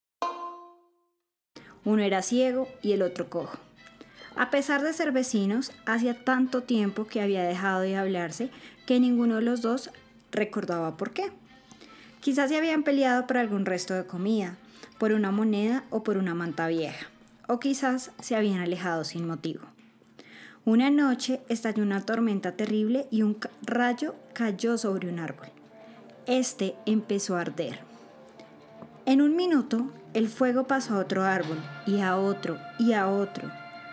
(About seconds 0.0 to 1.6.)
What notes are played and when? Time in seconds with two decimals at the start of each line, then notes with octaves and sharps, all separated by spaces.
0.22 F4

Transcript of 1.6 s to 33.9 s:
Uno era ciego y el otro cojo. A pesar de ser vecinos, hacía tanto tiempo que había dejado de hablarse que ninguno de los dos recordaba por qué. Quizás se habían peleado por algún resto de comida, por una moneda o por una manta vieja, o quizás se habían alejado sin motivo. Una noche estalló una tormenta terrible y un rayo cayó sobre un árbol. Este empezó a arder. En un minuto, el fuego pasó a otro árbol y a otro y a otro.